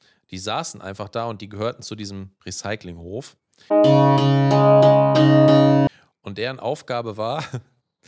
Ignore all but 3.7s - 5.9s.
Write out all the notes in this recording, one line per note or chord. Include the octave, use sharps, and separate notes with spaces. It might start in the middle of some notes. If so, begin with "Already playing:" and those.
Already playing: G#3 D#4
C#3
C#3
G#3
G#3
C#3 D#4
C#3